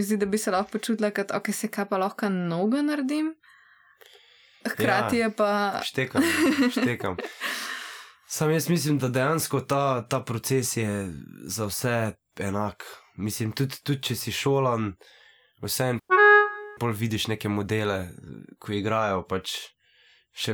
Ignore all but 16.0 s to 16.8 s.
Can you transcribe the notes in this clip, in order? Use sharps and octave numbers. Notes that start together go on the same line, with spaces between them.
F#4
G#4